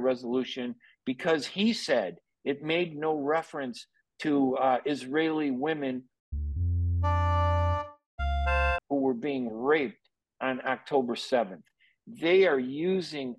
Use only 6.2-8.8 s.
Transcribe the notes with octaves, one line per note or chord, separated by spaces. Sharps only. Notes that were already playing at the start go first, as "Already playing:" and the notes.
D2
F2
D4 D5
C#2 F5
C5 F5 A5